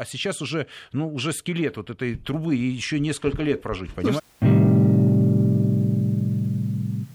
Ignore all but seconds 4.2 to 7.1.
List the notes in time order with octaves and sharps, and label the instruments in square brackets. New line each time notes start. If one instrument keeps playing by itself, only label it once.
[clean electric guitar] A2 C3 D#3 G3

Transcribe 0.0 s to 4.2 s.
а сейчас уже, ну, уже скелет вот этой трубы и еще несколько лет прожить, понимаете?